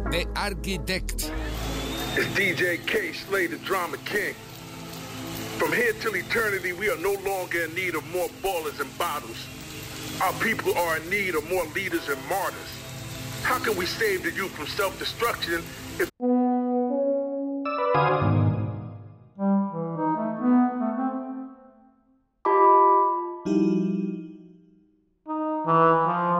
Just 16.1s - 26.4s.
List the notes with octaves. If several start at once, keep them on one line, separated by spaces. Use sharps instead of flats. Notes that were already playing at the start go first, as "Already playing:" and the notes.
B3
C#4
D5 E6
B4 D5
D3 F#4 C5 F5 G#5 D#6
D5
G#2 B2 D#3
G3
E3
D#4
A3
B3
A3
C4
F4 G4 D#5 A5 B5 D6
F3 G3 D#4 E4 F#4 G4
D#4
E3
F3